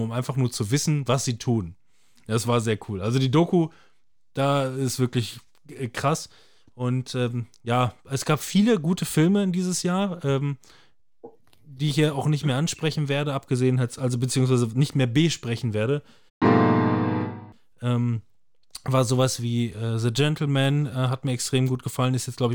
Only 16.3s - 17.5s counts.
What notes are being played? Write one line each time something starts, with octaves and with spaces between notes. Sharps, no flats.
G#2 B2 F3 G3 A3 A#3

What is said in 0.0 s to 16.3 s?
um einfach nur zu wissen, was sie tun. Das war sehr cool. Also die Doku, da ist wirklich äh, krass. Und ähm, ja, es gab viele gute Filme in dieses Jahr, ähm, die ich hier auch nicht mehr ansprechen werde, abgesehen als, also beziehungsweise nicht mehr besprechen werde.